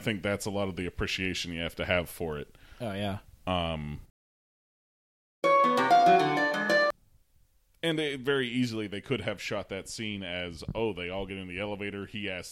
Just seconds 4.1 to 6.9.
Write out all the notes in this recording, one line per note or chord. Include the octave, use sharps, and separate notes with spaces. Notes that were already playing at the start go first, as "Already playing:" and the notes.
C#5
B3
C3
F5
F#3
D3
D5
G#3
D5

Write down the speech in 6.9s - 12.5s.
And they, very easily, they could have shot that scene as, oh, they all get in the elevator. He asks